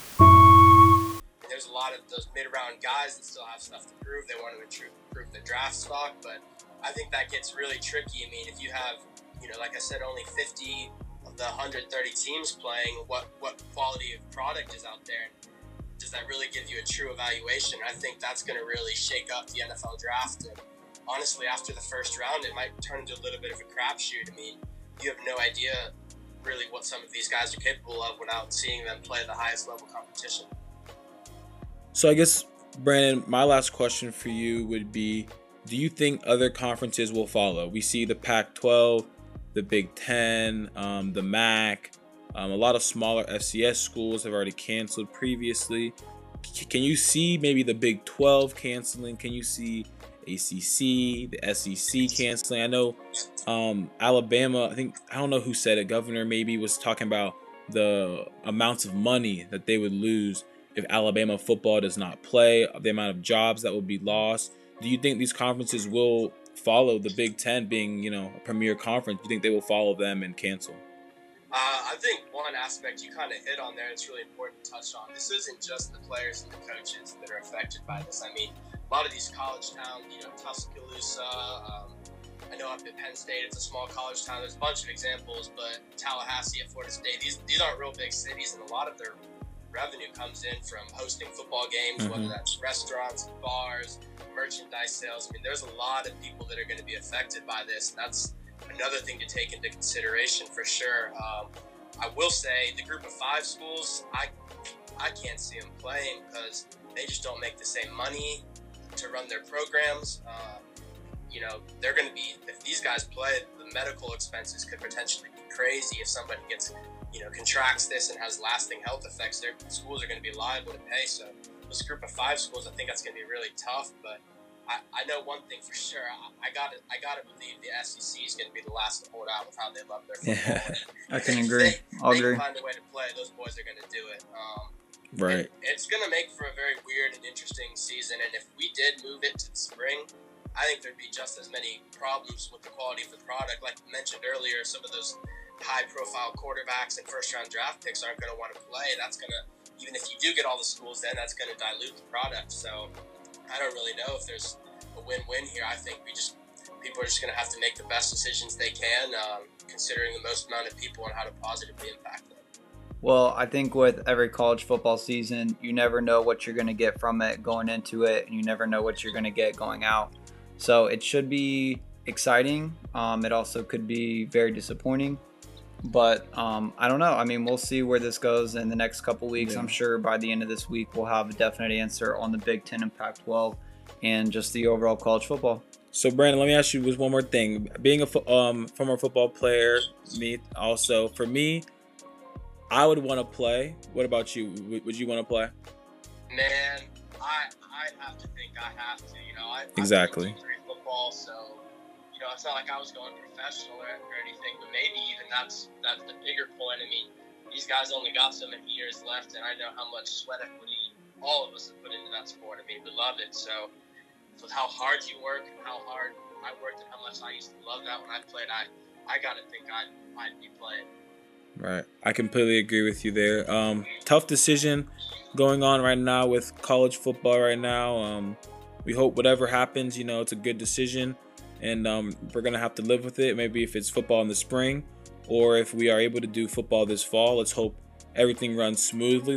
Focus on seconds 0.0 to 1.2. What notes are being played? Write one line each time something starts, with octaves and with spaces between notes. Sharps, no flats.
F#2 A2 E4 C#6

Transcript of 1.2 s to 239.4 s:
there's a lot of those mid-round guys that still have stuff to prove. They want to improve their draft stock, but I think that gets really tricky. I mean, if you have, you know, like I said, only 50 of the 130 teams playing, what what quality of product is out there? Does that really give you a true evaluation? I think that's going to really shake up the NFL draft. And honestly, after the first round, it might turn into a little bit of a crapshoot. I mean you have no idea really what some of these guys are capable of without seeing them play the highest level competition. So I guess Brandon, my last question for you would be do you think other conferences will follow? We see the Pac 12, the Big Ten, um, the MAC, um, a lot of smaller FCS schools have already canceled previously. Can you see maybe the Big 12 canceling? Can you see ACC, the SEC canceling. I know um, Alabama, I think, I don't know who said it, governor maybe was talking about the amounts of money that they would lose if Alabama football does not play, the amount of jobs that will be lost. Do you think these conferences will follow the Big Ten being, you know, a premier conference? Do you think they will follow them and cancel? Uh, I think one aspect you kind of hit on there that's really important to touch on. This isn't just the players and the coaches that are affected by this. I mean, a lot of these college towns, you know, Tuscaloosa. Um, I know up at Penn State, it's a small college town. There's a bunch of examples, but Tallahassee at Florida State, these these aren't real big cities, and a lot of their revenue comes in from hosting football games, mm-hmm. whether that's restaurants, bars, merchandise sales. I mean, there's a lot of people that are going to be affected by this, and that's another thing to take into consideration for sure. Um, I will say the group of five schools, I I can't see them playing because they just don't make the same money to run their programs. Uh, you know, they're going to be, if these guys play, the medical expenses could potentially be crazy if somebody gets, you know, contracts this and has lasting health effects. Their schools are going to be liable to pay. So, this group of five schools, I think that's going to be really tough. But I, I know one thing for sure. I, got to I got to believe the SEC is going to be the last to hold out with how they love their football. Yeah, I can agree. They, I'll they agree. find a way to play. Those boys are going to do it. Um, Right. it's going to make for a very weird and interesting season. And if we did move it to the spring, I think there'd be just as many problems with the quality of the product. Like mentioned earlier, some of those high profile quarterbacks and first round draft picks aren't going to want to play. That's going to, even if you do get all the schools, then that's going to dilute the product. So I don't really know if there's a win win here. I think we just, people are just going to have to make the best decisions they can, um, considering the most amount of people and how to positively impact them. Well, I think with every college football season, you never know what you're going to get from it going into it, and you never know what you're going to get going out. So it should be exciting. Um, it also could be very disappointing. But um, I don't know. I mean, we'll see where this goes in the next couple weeks. Yeah. I'm sure by the end of this week, we'll have a definite answer on the Big Ten and Pac 12 and just the overall college football. So, Brandon, let me ask you just one more thing. Being a fo- um, former football player, me also, for me, I would want to play. What about you? Would, would you want to play? Man, I I have to think I have to. You know, I exactly. I football, so you know, it's not like I was going professional or, or anything. But maybe even that's that's the bigger point. I mean, these guys only got so many years left, and I know how much sweat equity all of us have put into that sport. I mean, we love it. So, with how hard you work and how hard I worked and how much I used to love that when I played, I I gotta think I'd I'd be playing. Right. I completely agree with you there. Um, tough decision going on right now with college football right now. Um, we hope whatever happens, you know, it's a good decision and um, we're going to have to live with it. Maybe if it's football in the spring or if we are able to do football this fall, let's hope everything runs smoothly.